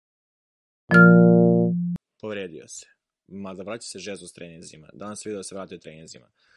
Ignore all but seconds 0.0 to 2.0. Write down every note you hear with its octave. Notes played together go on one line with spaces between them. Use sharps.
A#2 F3 F6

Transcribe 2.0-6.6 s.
Povredio se. Mada vraća se žezu s treninzima. Danas se vidio da se vratio treninzima.